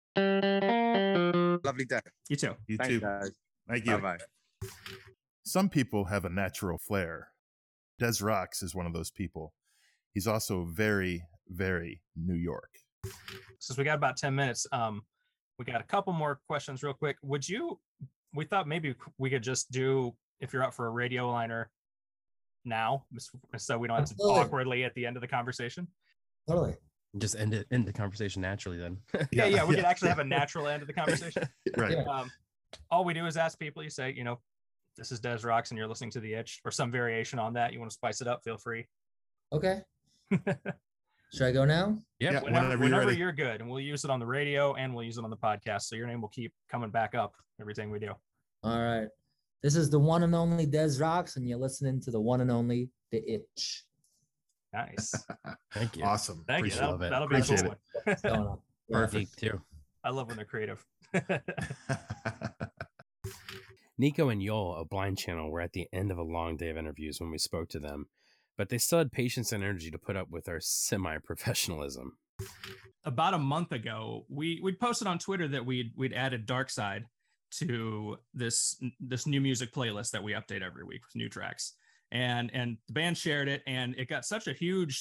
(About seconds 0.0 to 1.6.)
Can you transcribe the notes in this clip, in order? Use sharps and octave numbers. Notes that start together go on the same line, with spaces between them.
G3
G3
G3
A#3
G3
F3
F3